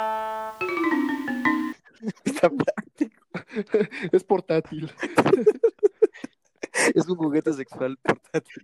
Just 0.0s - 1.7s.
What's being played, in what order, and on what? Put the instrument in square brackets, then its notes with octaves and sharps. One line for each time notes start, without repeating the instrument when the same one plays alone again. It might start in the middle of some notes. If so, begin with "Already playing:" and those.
Already playing: [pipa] A3
[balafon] F#4
F4
E4
D#4
C4 D4
C#4
B3
C#4 D#4